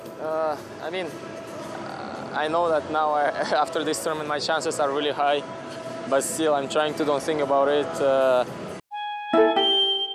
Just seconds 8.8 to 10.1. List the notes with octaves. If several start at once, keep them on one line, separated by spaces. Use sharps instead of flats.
G#5
E4 A4
G4 G7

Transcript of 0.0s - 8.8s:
Uh, I mean, I know that now I, after this tournament my chances are really high, but still I'm trying to don't think about it. Uh,